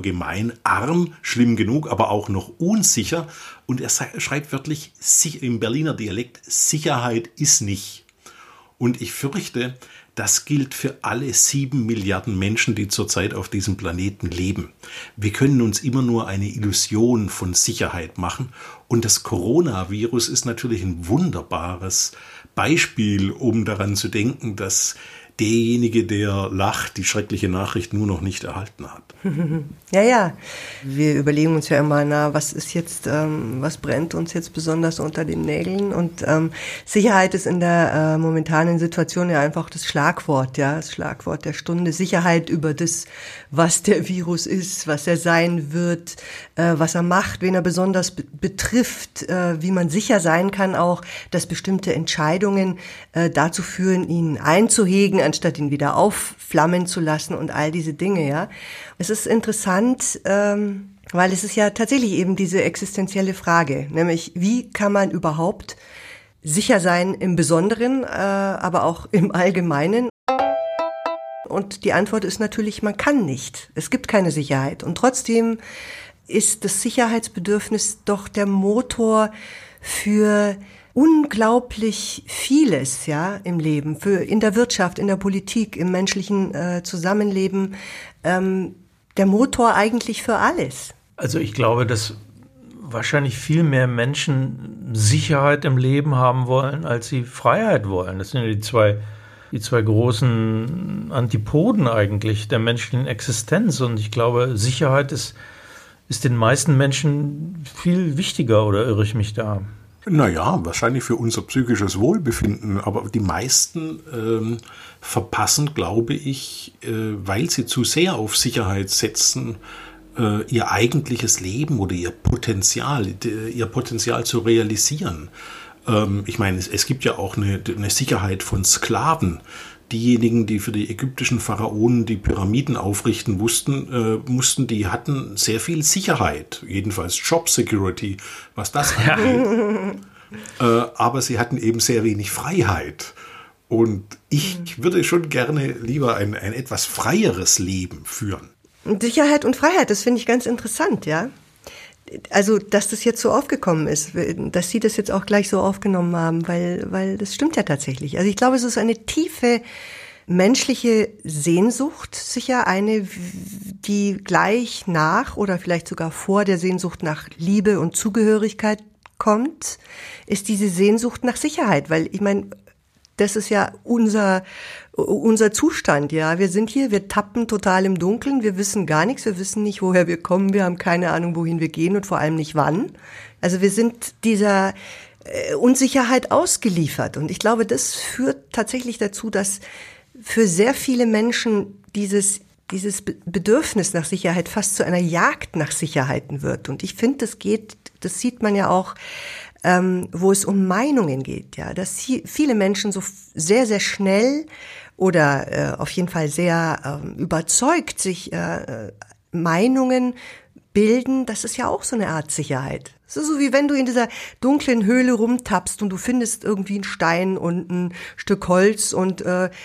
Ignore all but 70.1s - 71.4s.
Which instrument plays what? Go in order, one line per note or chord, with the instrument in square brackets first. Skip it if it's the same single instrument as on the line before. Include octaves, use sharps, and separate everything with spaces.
[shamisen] C4
[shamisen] C#4 [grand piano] E5 G5
[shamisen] E4
E4